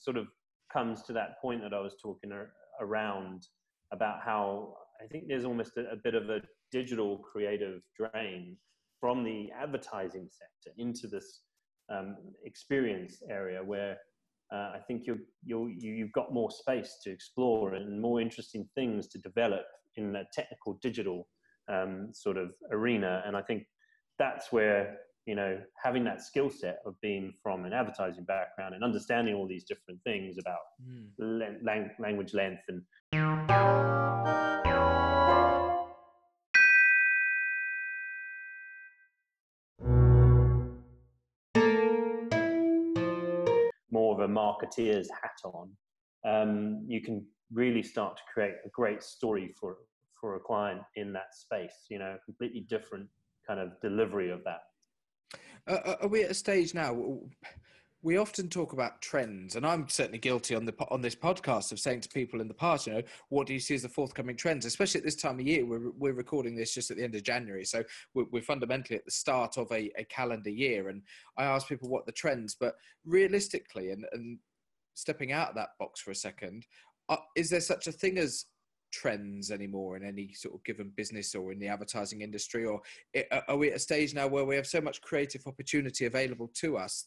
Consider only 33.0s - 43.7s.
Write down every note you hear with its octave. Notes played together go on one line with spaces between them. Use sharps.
D#3
A#2 G3 G5 G#5
C#4
D#4 A#4 G6
E2 C#4 B4 C#5 B5
F4 C5 D5
G6 B6 D#7
C2 B2
A#3 A4
E4
F3
A#4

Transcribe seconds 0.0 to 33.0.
sort of comes to that point that I was talking ar- around about how I think there's almost a, a, bit of a digital creative drain from the advertising sector into this um, experience area where uh, I think you you you've got more space to explore and more interesting things to develop in a technical digital um, sort of arena. And I think that's where you know having that skill set of being from an advertising background and understanding all these different things about mm. lang- language length and